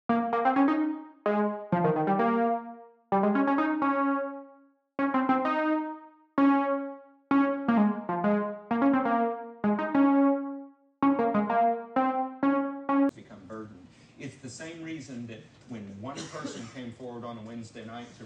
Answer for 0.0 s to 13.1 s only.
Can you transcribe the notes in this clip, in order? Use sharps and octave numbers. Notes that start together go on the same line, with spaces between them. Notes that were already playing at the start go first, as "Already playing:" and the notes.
A#3
A#3
C4
C#4
D#4
G#3
F3
D#3
D#3
G3
A#3
G3
G#3
C#4
C#4
D#4
C#4
C#4
C4
C4
D#4
C#4
C#4
A#3
G#3
F3
G#3
A#3
C#4
C4
A#3
G#3
D#4
C#4
C#4
A#3
G#3
A#3
C4
C#4
C#4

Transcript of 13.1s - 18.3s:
become burdened. It's the same reason that when one person came forward on a Wednesday night to